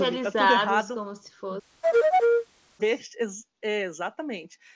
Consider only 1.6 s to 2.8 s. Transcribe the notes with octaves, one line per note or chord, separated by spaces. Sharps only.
E5
A#4
D#5
F#5
A#4